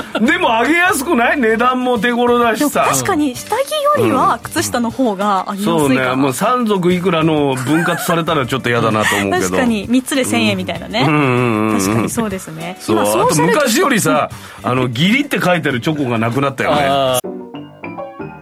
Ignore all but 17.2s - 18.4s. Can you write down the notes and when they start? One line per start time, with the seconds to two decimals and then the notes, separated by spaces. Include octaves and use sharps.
17.24 F#3 G3 B3 D4 F4 F#4
17.40 A#4
17.54 G1 F7
17.83 A1 F3 B5 D7
17.98 C#5 G5
18.19 D#2 D3 G3 F6 D#7